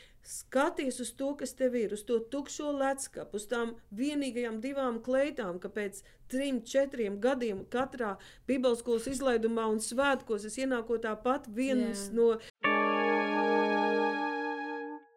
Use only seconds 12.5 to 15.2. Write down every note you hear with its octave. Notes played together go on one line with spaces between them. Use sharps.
G#3 D4 A#4 C#5 D5 G#5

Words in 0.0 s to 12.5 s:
Skaties uz to, kas tev ir, uz to tukšo leckapu, uz tām vienīgajām divām kleitām, ka pēc trim, četriem gadiem katrā Bībelskolas izlaidumā un svētkos es ienāku tāpat viens yeah. no